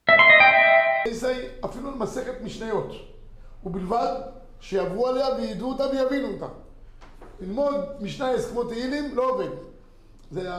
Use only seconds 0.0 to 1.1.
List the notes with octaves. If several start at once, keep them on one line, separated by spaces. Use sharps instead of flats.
E5
C6
D#5
G5
E5